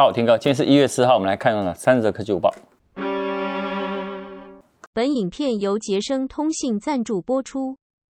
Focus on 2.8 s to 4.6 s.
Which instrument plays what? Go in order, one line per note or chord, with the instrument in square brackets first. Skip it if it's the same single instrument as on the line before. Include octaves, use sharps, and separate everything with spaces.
[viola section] G3 C#4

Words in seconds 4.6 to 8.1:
本影片由杰生通信赞助播出。